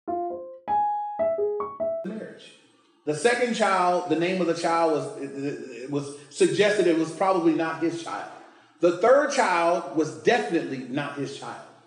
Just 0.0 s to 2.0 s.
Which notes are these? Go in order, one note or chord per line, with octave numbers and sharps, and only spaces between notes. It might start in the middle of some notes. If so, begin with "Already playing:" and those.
F4
C5
G#5
E5
G#4
C#6
E5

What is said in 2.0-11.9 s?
marriage. The second child, the name of the child was, was suggested it was probably not his child. The third child was definitely not his child.